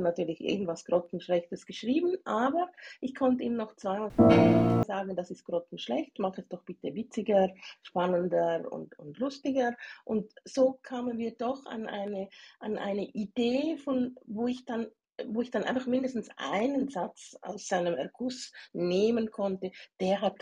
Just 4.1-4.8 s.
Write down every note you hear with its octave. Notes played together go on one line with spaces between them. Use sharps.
A#1 A#2 A#3 E4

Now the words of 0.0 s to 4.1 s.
er natürlich irgendwas grottenschlechtes geschrieben, aber ich konnte ihm noch zweimal